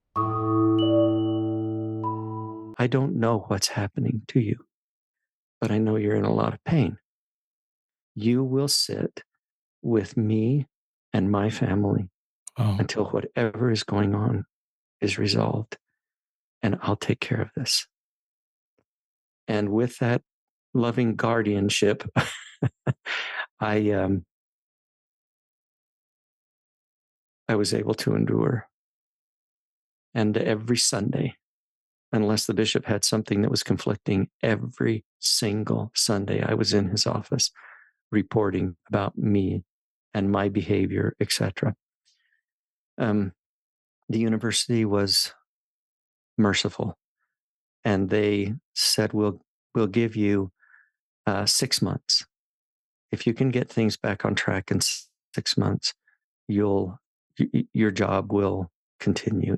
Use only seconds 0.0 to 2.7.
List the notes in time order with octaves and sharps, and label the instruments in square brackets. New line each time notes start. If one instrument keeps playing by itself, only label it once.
[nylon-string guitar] A2 [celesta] C#6 D#6
[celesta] D5 F#7
B5